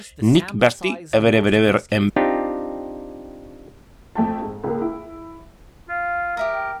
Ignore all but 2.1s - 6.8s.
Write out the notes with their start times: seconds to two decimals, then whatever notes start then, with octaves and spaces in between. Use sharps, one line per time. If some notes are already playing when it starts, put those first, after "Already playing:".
2.16 C4 D4 D#4 F4 G4
4.15 F2 A3 G5 A5
4.42 G#2
4.64 C#2 A#3
4.81 E4
5.89 F4 F5
6.37 G4 A#4 E5 D#6
6.54 G5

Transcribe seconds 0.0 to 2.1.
Nick Basti, Ever Ever Ever en